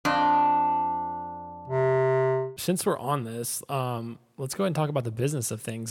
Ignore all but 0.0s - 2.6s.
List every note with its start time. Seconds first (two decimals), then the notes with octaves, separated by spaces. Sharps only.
0.05 F2 D4 D#5
1.68 C3